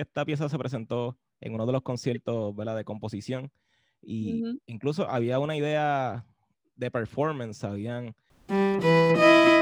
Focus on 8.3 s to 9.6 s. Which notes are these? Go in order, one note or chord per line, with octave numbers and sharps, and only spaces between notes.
G3
E3 B4
E4 D#5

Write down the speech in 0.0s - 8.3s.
esta pieza se presentó en uno de los conciertos ¿verdad? de composición y incluso había una idea de performance, habían,